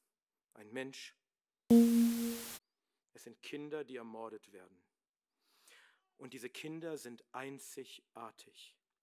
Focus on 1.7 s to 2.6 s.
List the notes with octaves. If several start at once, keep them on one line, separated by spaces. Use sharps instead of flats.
A#3